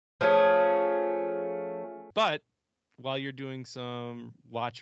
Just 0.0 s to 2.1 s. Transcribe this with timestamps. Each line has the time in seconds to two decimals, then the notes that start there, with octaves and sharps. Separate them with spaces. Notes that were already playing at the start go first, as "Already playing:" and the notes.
0.21 F3 A3 C#4 G#4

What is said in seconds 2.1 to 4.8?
but while you're doing some watch